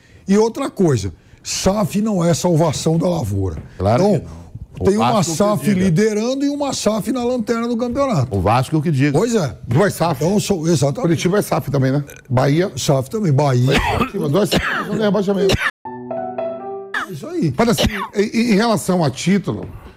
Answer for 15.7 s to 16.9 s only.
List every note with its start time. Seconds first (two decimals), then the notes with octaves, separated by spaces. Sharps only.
15.85 B2 A5
16.11 E5
16.17 G3 F#5
16.38 E5
16.49 G3
16.60 G4